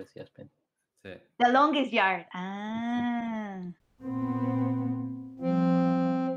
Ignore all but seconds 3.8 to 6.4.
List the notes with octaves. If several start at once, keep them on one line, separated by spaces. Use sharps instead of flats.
A#2 B3 C4
F3 G3 C4